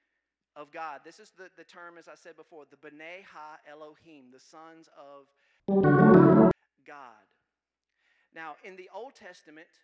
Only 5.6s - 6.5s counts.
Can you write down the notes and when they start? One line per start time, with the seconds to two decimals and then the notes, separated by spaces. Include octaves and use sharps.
5.68 G3
5.83 D3 F#4
5.99 F#3 A3 F#4
6.14 D3 E4
6.30 F#3 A3